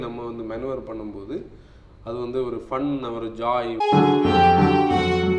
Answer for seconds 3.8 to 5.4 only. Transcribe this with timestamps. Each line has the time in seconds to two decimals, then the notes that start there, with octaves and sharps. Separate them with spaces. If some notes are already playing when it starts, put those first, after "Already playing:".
Already playing: G#4 G#5
3.92 D3 F#3
4.24 F2 G4 G5
4.57 D3 F#3 G4 G5
4.90 F2 F#4 F#5
5.23 F#3